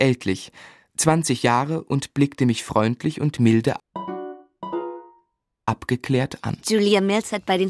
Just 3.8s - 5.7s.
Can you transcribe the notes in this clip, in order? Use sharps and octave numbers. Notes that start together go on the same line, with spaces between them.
B5
D4 F#4
B5
F4 G#4 B4 A#5